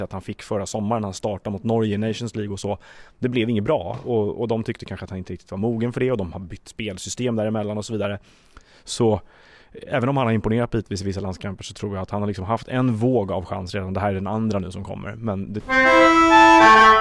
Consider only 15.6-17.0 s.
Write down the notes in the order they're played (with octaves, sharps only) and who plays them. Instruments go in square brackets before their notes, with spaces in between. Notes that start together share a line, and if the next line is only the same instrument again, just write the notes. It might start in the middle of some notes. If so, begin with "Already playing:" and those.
[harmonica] C4 [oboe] C5
[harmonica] E4
[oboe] E5
A5
[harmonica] A3 [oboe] G5
[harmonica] A3 [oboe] G5
[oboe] E5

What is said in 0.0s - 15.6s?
att han fick förra sommaren när han startade mot Norge i Nations League och så, det blev inget bra. Och, och de tyckte kanske att han inte riktigt var mogen för det och de har bytt spelsystem däremellan och så vidare. Så även om han har imponerat bitvis i vissa landskamper så tror jag att han har liksom haft en våg av chans redan. Det här är den andra nu som kommer. Men det